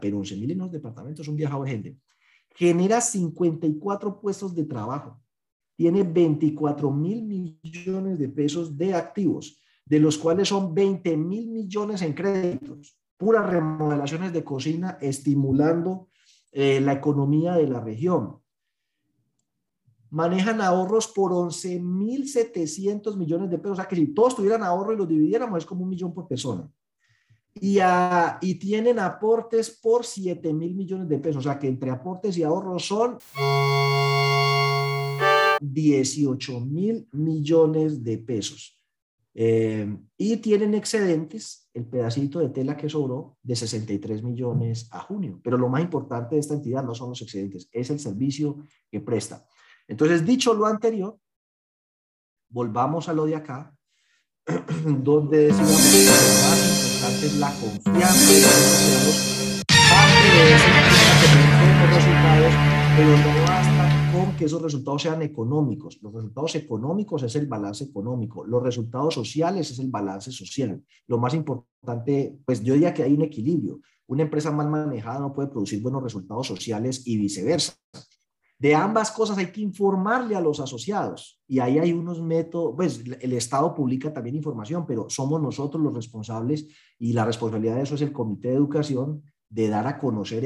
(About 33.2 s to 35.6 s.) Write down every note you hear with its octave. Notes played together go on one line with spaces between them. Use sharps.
C#3 F5 C#6
G4 A4 D5